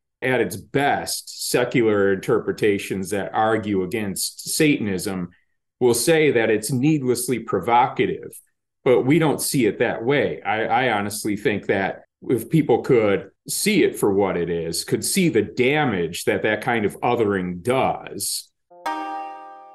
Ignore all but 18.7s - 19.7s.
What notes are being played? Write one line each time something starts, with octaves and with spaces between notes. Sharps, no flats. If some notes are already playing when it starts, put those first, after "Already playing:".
Already playing: F3
D#4 G4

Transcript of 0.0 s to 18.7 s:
at its best, secular interpretations that argue against Satanism will say that it's needlessly provocative, but we don't see it that way. I, I honestly think that if people could see it for what it is, could see the damage that that kind of othering does,